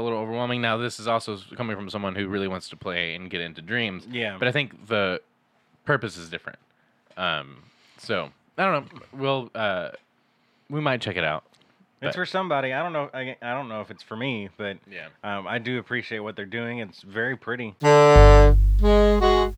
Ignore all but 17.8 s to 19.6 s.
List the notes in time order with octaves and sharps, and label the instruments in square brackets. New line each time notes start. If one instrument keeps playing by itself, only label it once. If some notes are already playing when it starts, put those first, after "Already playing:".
[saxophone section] D3
[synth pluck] G1
[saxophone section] G#3
G#3 F#4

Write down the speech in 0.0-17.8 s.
a little overwhelming. Now this is also coming from someone who really wants to play and get into dreams. Yeah. But I think the purpose is different. Um, so I don't know. We'll uh, we might check it out. It's for somebody. I don't know. I, I don't know if it's for me, but Yeah. um, I do appreciate what they're doing. It's very pretty